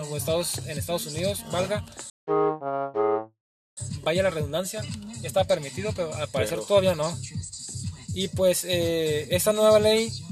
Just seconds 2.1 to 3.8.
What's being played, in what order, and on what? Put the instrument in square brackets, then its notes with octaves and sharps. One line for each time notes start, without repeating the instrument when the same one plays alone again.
[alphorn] D#3 [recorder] G#4
[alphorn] C#3
[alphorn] A2 [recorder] G#4